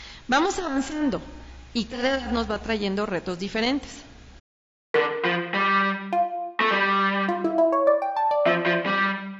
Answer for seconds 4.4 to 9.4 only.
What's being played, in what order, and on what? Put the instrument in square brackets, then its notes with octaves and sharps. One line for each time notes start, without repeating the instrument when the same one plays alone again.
[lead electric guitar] D3 [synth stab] A#4
[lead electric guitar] F3
G3
[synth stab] F4
[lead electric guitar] A3
G3
[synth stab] F4
E4
E4
C#5
D5
G5
A5
D5
[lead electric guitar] F3 [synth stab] E5
[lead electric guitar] F3
G3